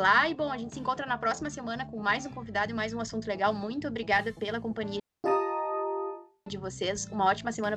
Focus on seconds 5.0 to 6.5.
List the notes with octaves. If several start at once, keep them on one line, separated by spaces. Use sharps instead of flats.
F4 G4 D#5 A5 A#5 D#6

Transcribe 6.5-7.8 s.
de vocês. Uma ótima semana